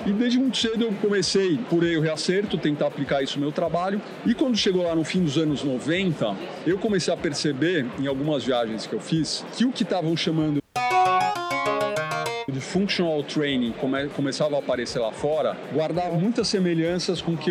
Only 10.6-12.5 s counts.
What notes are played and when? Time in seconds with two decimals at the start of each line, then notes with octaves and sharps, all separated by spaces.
10.76 B3
10.91 F#4
11.05 F#3
11.21 G#4
11.35 F4
11.51 C#4
11.66 G#3
11.81 G#3
11.96 D#3
12.11 A#3
12.26 A#3